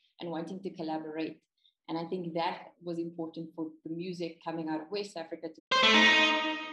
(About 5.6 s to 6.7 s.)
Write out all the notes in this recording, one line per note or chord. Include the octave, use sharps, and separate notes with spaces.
C5
A3
D#4